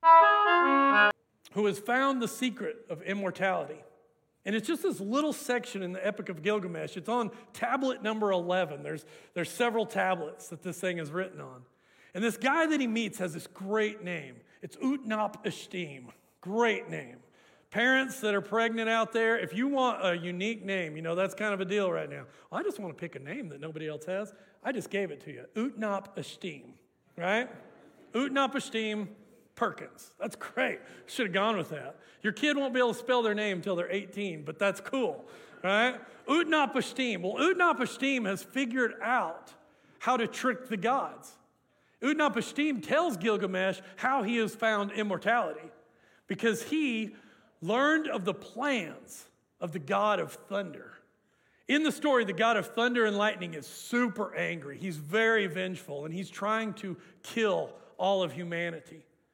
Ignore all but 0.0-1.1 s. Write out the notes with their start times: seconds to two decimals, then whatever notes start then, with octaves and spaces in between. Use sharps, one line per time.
0.04 E4
0.21 G#4
0.46 F4
0.63 C#4
0.92 G#3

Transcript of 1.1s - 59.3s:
who has found the secret of immortality. And it's just this little section in the Epic of Gilgamesh. It's on tablet number 11. There's, there's several tablets that this thing is written on. And this guy that he meets has this great name. It's Utnapishtim. Great name. Parents that are pregnant out there, if you want a unique name, you know, that's kind of a deal right now. Well, I just want to pick a name that nobody else has. I just gave it to you. Utnapishtim, right? Utnapishtim Perkins. That's great. Should have gone with that. Your kid won't be able to spell their name until they're 18, but that's cool, right? Utnapishtim. Well, Utnapishtim has figured out how to trick the gods. Utnapishtim tells Gilgamesh how he has found immortality because he learned of the plans of the god of thunder. In the story, the god of thunder and lightning is super angry. He's very vengeful and he's trying to kill all of humanity.